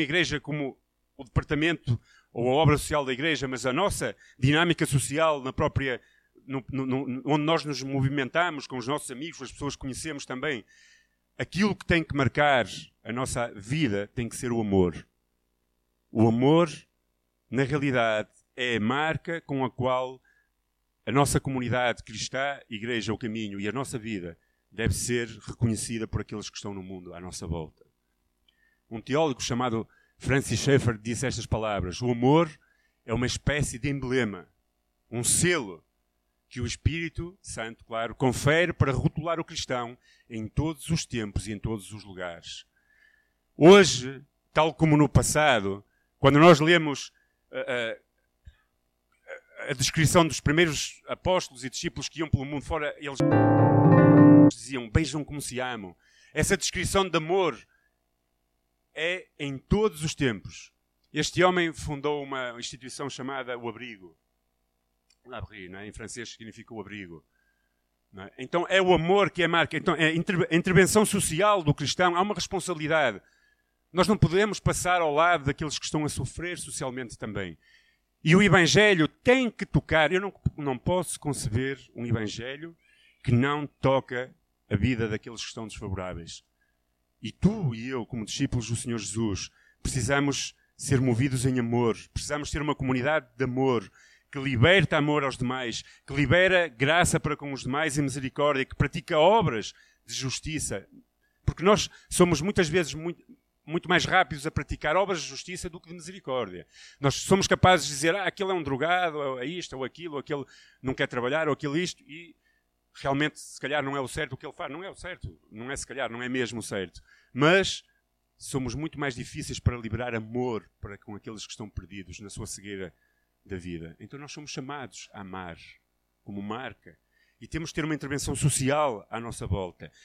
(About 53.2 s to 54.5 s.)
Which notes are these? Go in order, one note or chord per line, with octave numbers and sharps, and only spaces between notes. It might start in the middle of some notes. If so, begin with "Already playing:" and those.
Already playing: D3 C4 E4
A1 G4
A#1
E3
C4
D4
A#1
C4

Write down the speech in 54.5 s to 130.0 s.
diziam: Beijam como se amam. Essa descrição de amor é em todos os tempos. Este homem fundou uma instituição chamada O Abrigo. L'abri, né? em francês significa o abrigo. É? Então é o amor que é marca. Então é a intervenção social do cristão. Há uma responsabilidade. Nós não podemos passar ao lado daqueles que estão a sofrer socialmente também. E o Evangelho tem que tocar. Eu não, não posso conceber um Evangelho que não toca a vida daqueles que estão desfavoráveis. E tu e eu, como discípulos do Senhor Jesus, precisamos ser movidos em amor. Precisamos ter uma comunidade de amor que liberta amor aos demais, que libera graça para com os demais e misericórdia, que pratica obras de justiça. Porque nós somos muitas vezes muito, muito mais rápidos a praticar obras de justiça do que de misericórdia. Nós somos capazes de dizer, ah, aquele é um drogado, ou é isto, ou aquilo, ou aquele não quer trabalhar, ou aquilo isto, e realmente, se calhar, não é o certo o que ele faz. Não é o certo. Não é se calhar, não é mesmo o certo. Mas somos muito mais difíceis para liberar amor para com aqueles que estão perdidos na sua cegueira da vida. Então nós somos chamados a amar como marca. E temos que ter uma intervenção social à nossa volta.